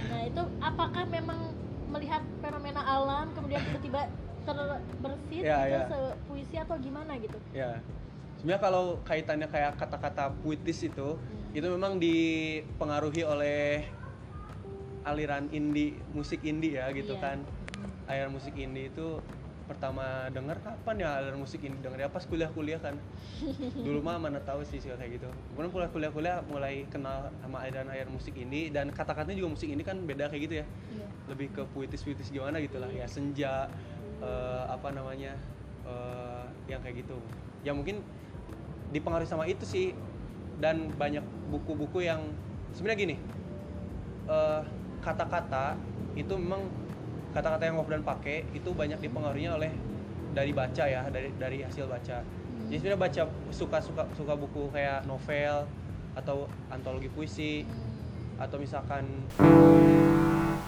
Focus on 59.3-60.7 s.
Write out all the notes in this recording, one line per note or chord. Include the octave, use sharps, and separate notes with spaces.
G2 D3 E3